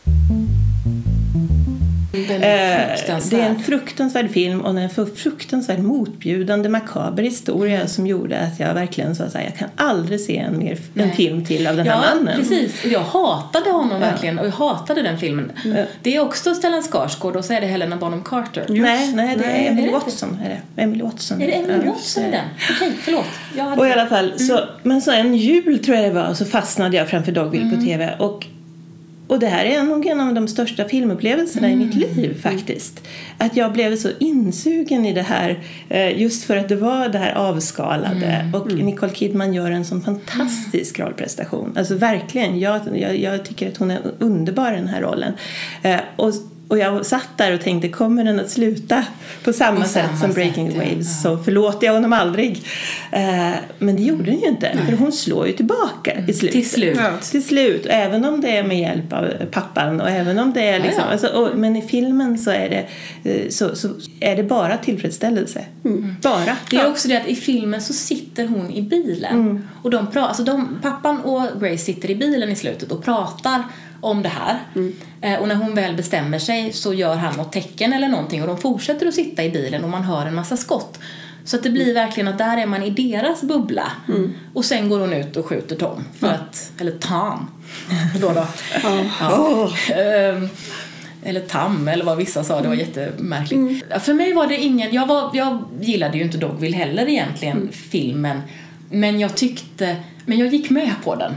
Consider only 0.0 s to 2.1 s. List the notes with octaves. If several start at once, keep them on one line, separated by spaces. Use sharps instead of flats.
D#2
A3
G#1
A#2
A1
E3
D#2
C4
E2